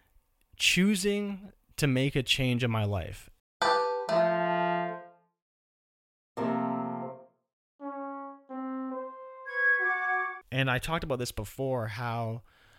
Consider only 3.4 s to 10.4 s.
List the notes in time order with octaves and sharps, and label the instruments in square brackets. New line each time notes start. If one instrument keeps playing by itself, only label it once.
[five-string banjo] G4 B4 A5
[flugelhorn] F3 [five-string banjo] A3
[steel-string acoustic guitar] C3 F3 A3 A#3 C4
[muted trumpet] C#4
C4
C5
[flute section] B4 C#6 G#6
[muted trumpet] F#4 [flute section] F#5 D6 G#6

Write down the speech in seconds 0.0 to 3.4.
choosing to make a change in my life.